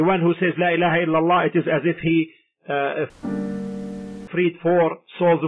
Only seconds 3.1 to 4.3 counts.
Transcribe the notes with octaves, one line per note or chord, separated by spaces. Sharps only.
D3 G3 A#3 D4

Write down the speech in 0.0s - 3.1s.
one who says La ilaha illallah, it is as if he uh,